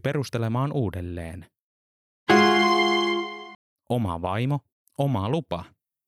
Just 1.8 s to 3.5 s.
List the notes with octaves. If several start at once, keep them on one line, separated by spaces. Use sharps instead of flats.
G#3 F4 F#4 G#4 C6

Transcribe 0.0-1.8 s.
perustelemaan uudelleen.